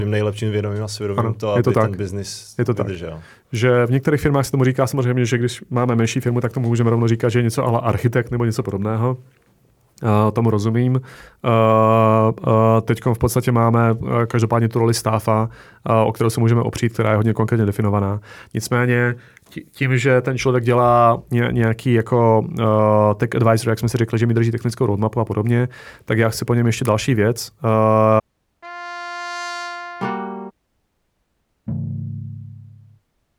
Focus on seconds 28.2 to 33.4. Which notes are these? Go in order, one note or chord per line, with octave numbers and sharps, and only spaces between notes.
F4
G3 A#3 F#4
G#2 C#3 E3 A3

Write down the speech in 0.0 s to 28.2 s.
svým nejlepším vědomím a svědomím ano. to, aby to ten biznis je to vydržel. Tak. Že v některých firmách se tomu říká samozřejmě, že když máme menší firmu, tak tomu můžeme rovno říkat, že je něco ale architekt nebo něco podobného. Uh, tomu rozumím. Uh, uh, Teď v podstatě máme uh, každopádně tu roli stáfa, uh, o kterou se můžeme opřít, která je hodně konkrétně definovaná. Nicméně tím, že ten člověk dělá nějaký jako uh, tech advisor, jak jsme si řekli, že mi drží technickou roadmapu a podobně, tak já chci po něm ještě další věc, uh,